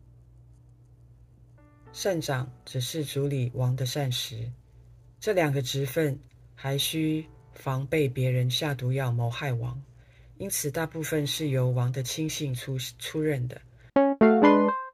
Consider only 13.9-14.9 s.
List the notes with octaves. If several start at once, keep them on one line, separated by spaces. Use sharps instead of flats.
C#4
A3 F#4 F5
G#3 D4 B4 C6
C5